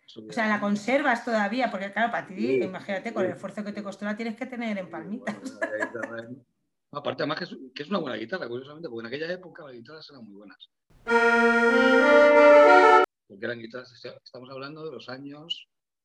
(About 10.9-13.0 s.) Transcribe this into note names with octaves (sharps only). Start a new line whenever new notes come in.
A#3 A#4
C4
D4
D4 A#4
A4
F#4 A#4
A4